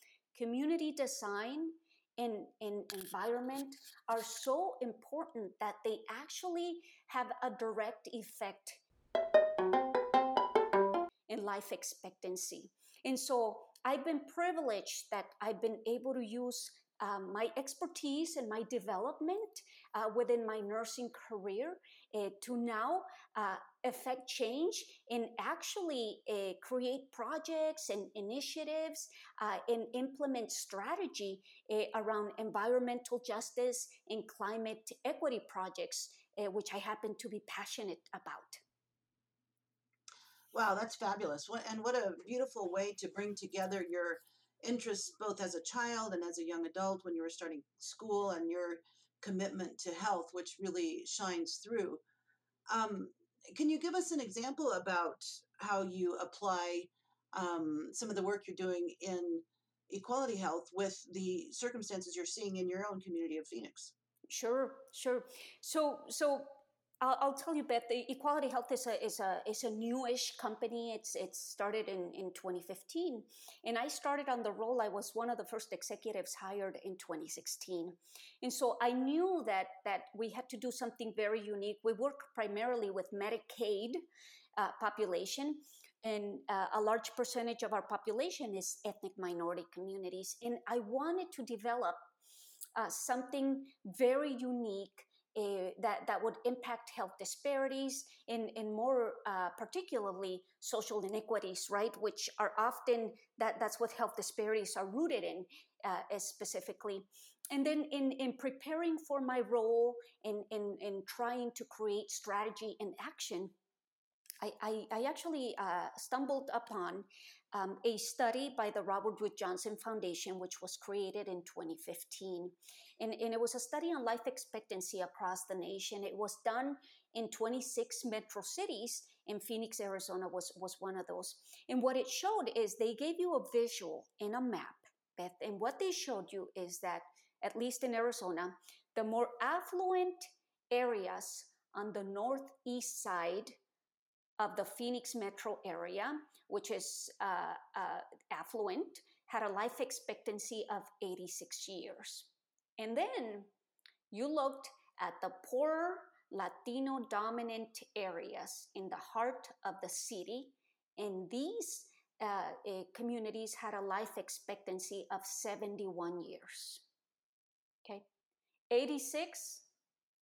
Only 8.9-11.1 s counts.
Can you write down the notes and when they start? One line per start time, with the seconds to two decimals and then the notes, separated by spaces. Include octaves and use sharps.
9.15 E5
9.34 D#5
9.58 F#3
9.73 C4
9.95 B4
10.14 C4
10.37 B5
10.55 A4
10.73 G3
10.94 F4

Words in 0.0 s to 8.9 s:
community design and, and environment are so important that they actually have a direct effect